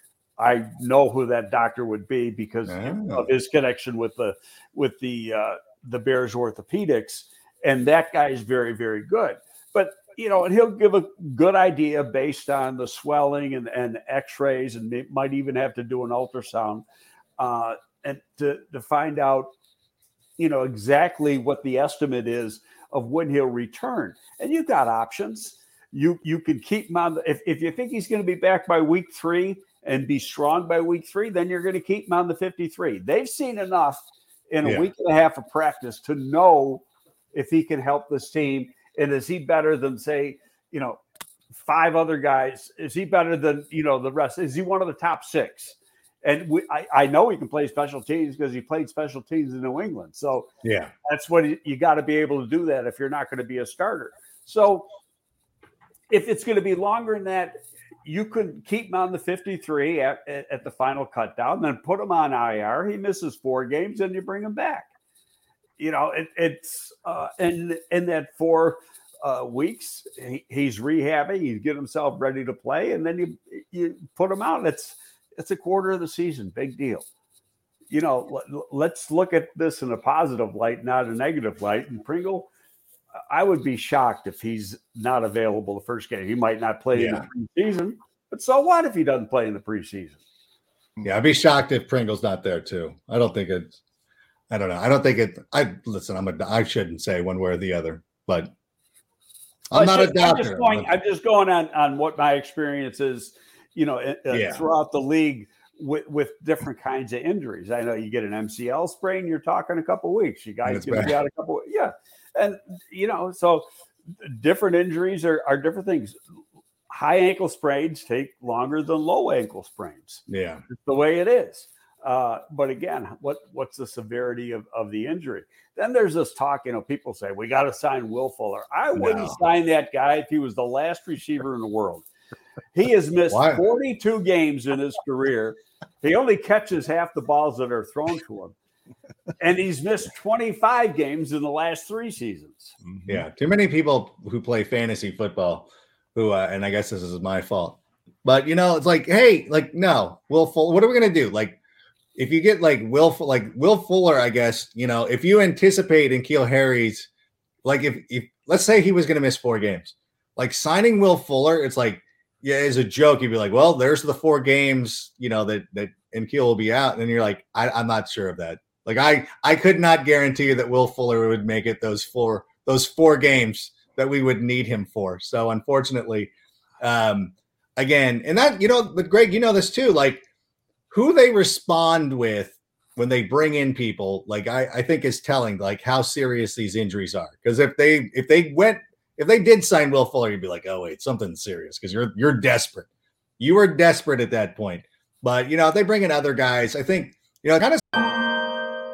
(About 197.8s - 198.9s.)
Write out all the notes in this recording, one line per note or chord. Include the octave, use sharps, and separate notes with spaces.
A#3 C5 D#5 A#5 D6 G6